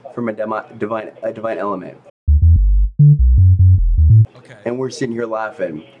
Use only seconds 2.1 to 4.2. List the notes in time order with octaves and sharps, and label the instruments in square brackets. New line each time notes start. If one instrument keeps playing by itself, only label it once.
[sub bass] D2
E2
G1
D3
B1
F#2
F#2
E1
D#2
A2